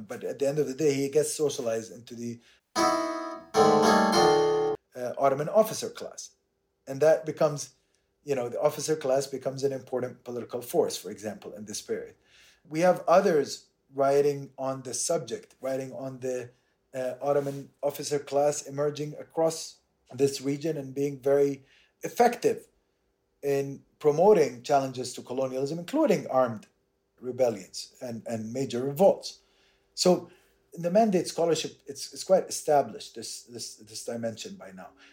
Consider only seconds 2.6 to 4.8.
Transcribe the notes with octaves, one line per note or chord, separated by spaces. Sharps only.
B3 D#4 E4 F#4
G#2 D3 D#3 A3
G3 A3 A#3 C#4 D#4
B1 D#3 D4 F4 F#4 C6